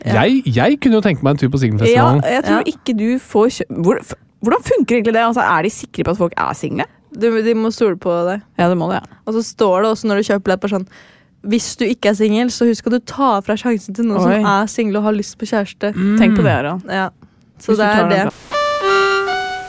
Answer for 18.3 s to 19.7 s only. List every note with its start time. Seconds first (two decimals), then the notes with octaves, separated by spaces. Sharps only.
18.51 D5
18.83 G4 F6
19.27 F#5